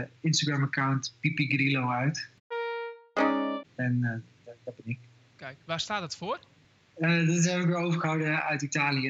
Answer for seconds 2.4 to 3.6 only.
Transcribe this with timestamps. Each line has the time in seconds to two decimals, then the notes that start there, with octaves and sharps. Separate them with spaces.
2.51 A#4
3.17 G#3 C#4 D#4 D5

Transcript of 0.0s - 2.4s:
Instagram-account Pipi Grillo uit.